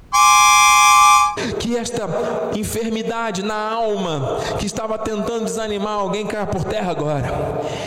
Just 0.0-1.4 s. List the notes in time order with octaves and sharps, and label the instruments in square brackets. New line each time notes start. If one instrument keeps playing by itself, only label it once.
[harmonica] G#5 C6 D6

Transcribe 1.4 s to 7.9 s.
que esta enfermidade na alma que estava tentando desanimar alguém caia por terra agora.